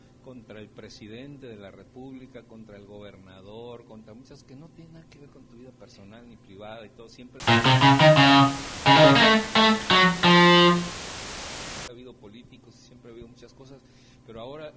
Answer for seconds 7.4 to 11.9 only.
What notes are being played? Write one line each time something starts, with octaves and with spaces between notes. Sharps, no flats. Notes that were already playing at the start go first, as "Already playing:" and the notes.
A#2
C3
C#3
D#3
C#3
C#3
D#3
C#3
A#3
A3
A3
F#3
F3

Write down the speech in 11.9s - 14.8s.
ha habido políticos siempre ha habido muchas cosas, pero ahora